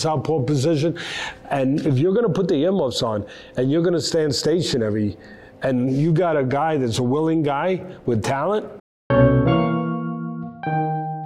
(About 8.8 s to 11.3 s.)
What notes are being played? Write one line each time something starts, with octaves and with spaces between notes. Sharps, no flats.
C2 B2 C#4 A4 C#5 G6
E3 A#3 F5 C#6 F6
D#3 G5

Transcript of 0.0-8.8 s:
southpaw position. And if you're going to put the earmuffs on and you're going to stand stationary, and you got a guy that's a willing guy with talent,